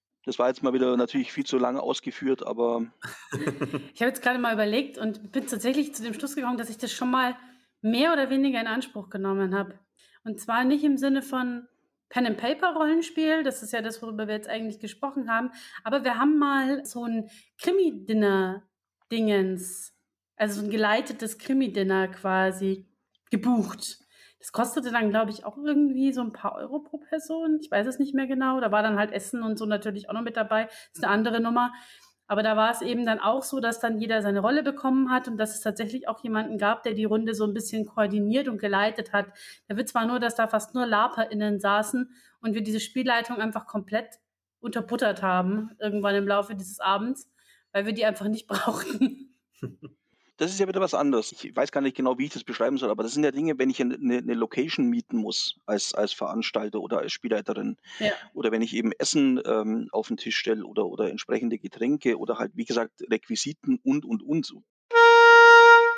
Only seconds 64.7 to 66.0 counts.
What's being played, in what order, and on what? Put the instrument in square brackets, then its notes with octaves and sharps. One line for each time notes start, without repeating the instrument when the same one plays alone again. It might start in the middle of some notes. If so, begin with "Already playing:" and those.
[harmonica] A#4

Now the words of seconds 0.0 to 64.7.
Das war jetzt mal wieder natürlich viel zu lange ausgeführt, aber. ich habe jetzt gerade mal überlegt und bin tatsächlich zu dem Schluss gekommen, dass ich das schon mal mehr oder weniger in Anspruch genommen habe. Und zwar nicht im Sinne von, Pen-and-Paper-Rollenspiel. Das ist ja das, worüber wir jetzt eigentlich gesprochen haben. Aber wir haben mal so ein Krimi-Dinner-Dingens, also so ein geleitetes Krimi-Dinner quasi gebucht. Das kostete dann, glaube ich, auch irgendwie so ein paar Euro pro Person. Ich weiß es nicht mehr genau. Da war dann halt Essen und so natürlich auch noch mit dabei. Das ist eine andere Nummer. Aber da war es eben dann auch so, dass dann jeder seine Rolle bekommen hat und dass es tatsächlich auch jemanden gab, der die Runde so ein bisschen koordiniert und geleitet hat. Der Witz war nur, dass da fast nur LARPerInnen saßen und wir diese Spielleitung einfach komplett unterbuttert haben, irgendwann im Laufe dieses Abends, weil wir die einfach nicht brauchten. das ist ja wieder was anderes. Ich weiß gar nicht genau, wie ich das beschreiben soll, aber das sind ja Dinge, wenn ich eine, eine Location mieten muss als, als Veranstalter oder als Spielleiterin ja. oder wenn ich eben Essen ähm, auf den Tisch stelle oder, oder entsprechende Getränke oder halt, wie gesagt, Requisiten und, und, und,